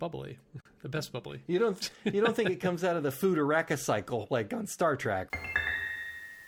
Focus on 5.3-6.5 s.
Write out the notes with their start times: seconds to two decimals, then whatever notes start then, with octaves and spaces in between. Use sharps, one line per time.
5.33 C7
5.44 E7
5.56 A6
5.67 A#6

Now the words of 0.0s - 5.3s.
bubbly, the best bubbly. you don't. You don't think it comes out of the food Araka cycle like on Star Trek,